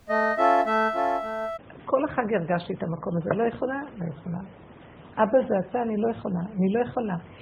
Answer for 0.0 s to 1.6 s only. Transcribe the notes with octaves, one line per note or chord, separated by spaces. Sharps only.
A3 D#5
C#4 F4 A4 E5
A3 E5
C#4 F4 A4
A3